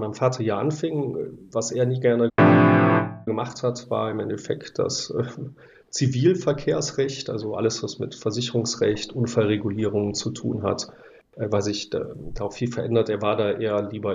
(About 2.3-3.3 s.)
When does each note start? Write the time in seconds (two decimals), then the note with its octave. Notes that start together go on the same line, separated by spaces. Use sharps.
2.38 A2 C3 E3 F3 D4 G4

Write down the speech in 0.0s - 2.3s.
meinem Vater hier anfing, was er nie gerne